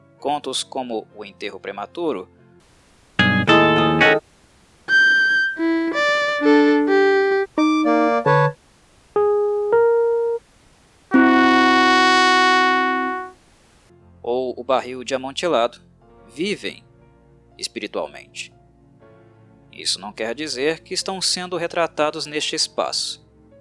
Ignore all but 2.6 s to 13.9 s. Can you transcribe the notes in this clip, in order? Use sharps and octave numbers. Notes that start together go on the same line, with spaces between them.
B1 G2 G#4
D#2 A2 G#3 G#4 A4
F3 G#4
D#3 C#4 F#4 A4
G6
E4
D5
D4 A4
G4
D#4 D6
A#3 D5
D3 B4 C#5 A5
G#4
A#4
C4 E4 F#4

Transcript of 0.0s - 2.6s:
contos como O Enterro Prematuro